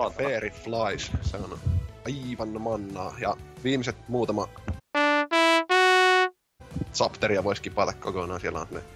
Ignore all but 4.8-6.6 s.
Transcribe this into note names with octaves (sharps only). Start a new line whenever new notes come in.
D4
E4
F#4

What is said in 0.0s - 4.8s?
Fairy Flies. Se on aivan mannaa. Ja viimeiset muutama